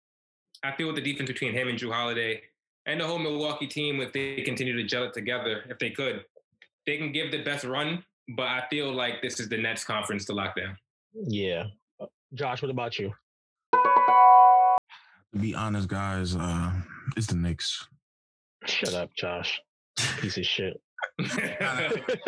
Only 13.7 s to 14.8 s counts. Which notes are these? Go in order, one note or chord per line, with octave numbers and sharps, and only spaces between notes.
B4
C#5
B5
F#5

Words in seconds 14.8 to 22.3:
To be honest, guys, uh, it's the Knicks. Shut up, Josh. Piece of shit.